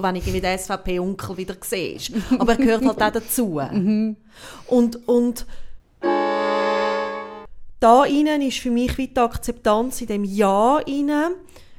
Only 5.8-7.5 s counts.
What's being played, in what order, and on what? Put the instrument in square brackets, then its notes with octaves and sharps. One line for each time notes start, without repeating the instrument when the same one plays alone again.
[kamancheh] G#3 A4 [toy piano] D4 F4 [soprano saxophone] C#5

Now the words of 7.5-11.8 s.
da innen ist für mich wie die Akzeptanz in dem Ja innen,